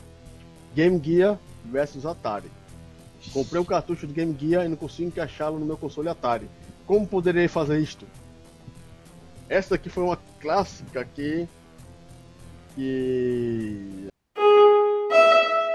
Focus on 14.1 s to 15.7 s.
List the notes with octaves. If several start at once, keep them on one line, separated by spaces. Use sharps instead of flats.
G#4
E5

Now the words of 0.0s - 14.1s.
Game Gear versus Atari. Comprei um cartucho de Game Gear e não consigo encaixá-lo no meu console Atari. Como poderei fazer isto? Essa daqui foi uma clássica que. que.